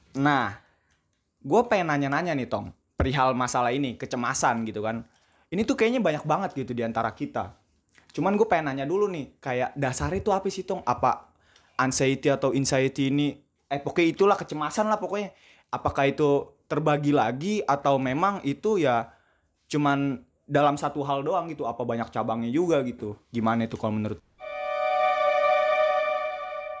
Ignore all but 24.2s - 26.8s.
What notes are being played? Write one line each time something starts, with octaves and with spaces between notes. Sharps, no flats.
D5 D#5 F#5 D6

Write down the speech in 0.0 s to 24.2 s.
nah gue pengen nanya-nanya nih tong perihal masalah ini kecemasan gitu kan. Ini tuh kayaknya banyak banget gitu di antara kita. Cuman gue pengen nanya dulu nih kayak dasarnya itu apa sih tong? Apa anxiety atau anxiety ini eh pokoknya itulah kecemasan lah pokoknya. Apakah itu terbagi lagi atau memang itu ya cuman dalam satu hal doang gitu apa banyak cabangnya juga gitu gimana itu kalau menurut